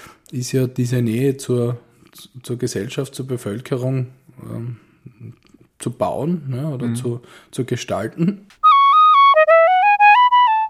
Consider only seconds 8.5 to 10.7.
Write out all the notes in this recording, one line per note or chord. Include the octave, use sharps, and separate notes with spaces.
D#6
C#6
D#6
C#6
D#5
D#5
E5
F#5
G#5
G#5
B5
B5
A5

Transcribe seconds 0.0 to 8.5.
ist ja diese Nähe zur, zur Gesellschaft, zur Bevölkerung ähm, zu bauen ne, oder mhm. zu, zu gestalten.